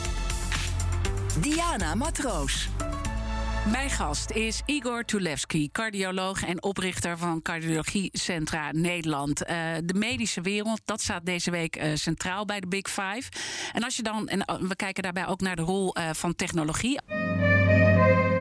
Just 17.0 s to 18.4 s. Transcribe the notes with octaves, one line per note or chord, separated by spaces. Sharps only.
G2 F3 A3 C4 D#5
D5
D#5
C5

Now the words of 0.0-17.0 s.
Diana Matroos. Mijn gast is Igor Tulevski, cardioloog en oprichter van Cardiologie Centra Nederland. Uh, de medische wereld, dat staat deze week uh, centraal bij de Big Five. En als je dan, en uh, we kijken daarbij ook naar de rol van technologie.